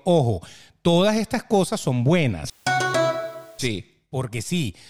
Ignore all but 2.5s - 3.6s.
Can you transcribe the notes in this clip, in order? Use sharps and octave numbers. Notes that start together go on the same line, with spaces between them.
F#4
F#4
E4